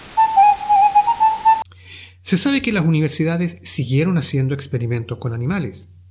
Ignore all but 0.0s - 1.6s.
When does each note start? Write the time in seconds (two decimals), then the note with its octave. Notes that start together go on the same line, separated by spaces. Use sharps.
0.17 A5
0.36 G5
0.43 G#5
0.69 G#5
0.76 G5
0.82 G#5
0.95 G#5
1.07 A#5
1.20 A5
1.45 A5